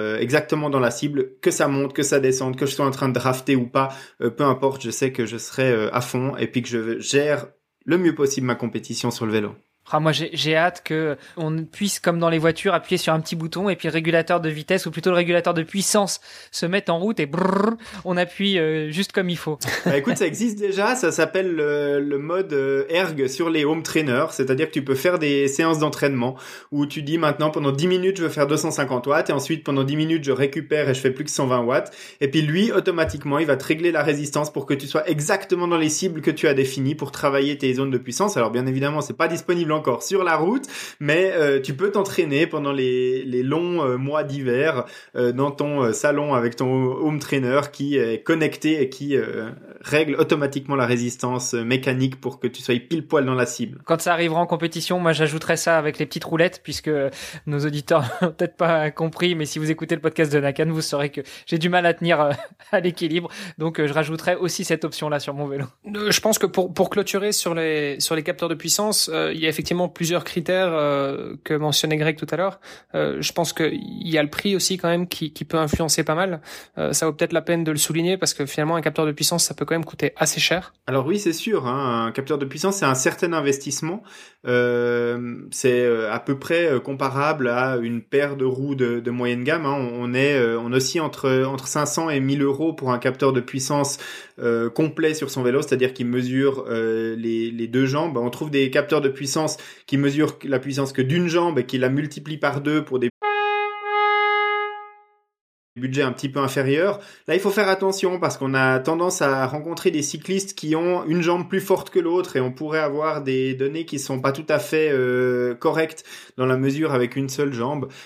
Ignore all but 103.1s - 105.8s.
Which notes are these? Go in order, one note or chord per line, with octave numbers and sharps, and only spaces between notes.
G#4
G#4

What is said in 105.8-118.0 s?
budgets un petit peu inférieurs. Là, il faut faire attention parce qu'on a tendance à rencontrer des cyclistes qui ont une jambe plus forte que l'autre et on pourrait avoir des données qui sont pas tout à fait euh, correctes dans la mesure avec une seule jambe.